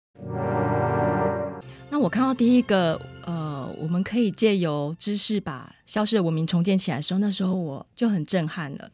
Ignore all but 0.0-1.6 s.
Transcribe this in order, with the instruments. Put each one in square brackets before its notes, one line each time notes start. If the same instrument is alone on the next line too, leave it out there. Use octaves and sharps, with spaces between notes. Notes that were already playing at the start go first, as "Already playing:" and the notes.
[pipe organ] F#2 A#2 D3 F#3 G3 A#3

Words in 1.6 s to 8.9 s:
那我看到第一个，呃，我们可以借由知识把消失的文明重建起来的时候，那时候我就很震撼了。